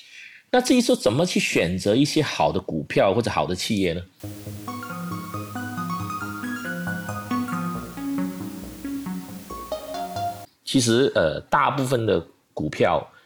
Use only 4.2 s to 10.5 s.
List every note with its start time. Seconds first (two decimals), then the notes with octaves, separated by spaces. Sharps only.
4.24 G#2
4.46 G#2
4.67 B3 C#6
4.83 F6
4.90 F3 D#6
5.11 G#2 C#6
5.34 G#2 D#6
5.55 B3 F#6
5.77 F3 D#6
5.90 C#6
6.00 G#2 D#6
6.10 D#6
6.21 G#2 F6
6.43 B3 G#6
6.56 F6
6.65 F3 F#6
6.87 G#2 F#6
7.08 G#2 D#6
7.31 B3 C#6
7.48 F6
7.52 F3 D#6
7.75 A#1
7.97 C#4
8.18 F#3
8.40 G#2
8.62 A#1
8.85 C#4
9.06 F#3
9.28 G#2
9.50 A#1 C#6
9.71 C#4 D#5
9.94 F#3 F5
10.16 G#2 F5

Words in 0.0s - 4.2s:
那至于说怎么去选择一些好的股票或者好的企业呢？